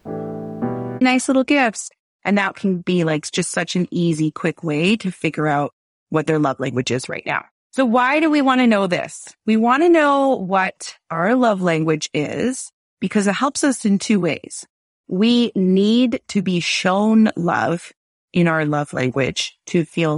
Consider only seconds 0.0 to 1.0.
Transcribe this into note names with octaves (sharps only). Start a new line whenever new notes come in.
A2 E3 A3 D4 G4
B2 G3 B3 E4 G4